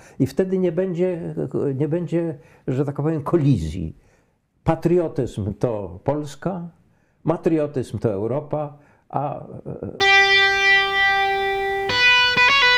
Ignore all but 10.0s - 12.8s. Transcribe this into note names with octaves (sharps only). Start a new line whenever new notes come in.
G4
B4
B4
C#5
B4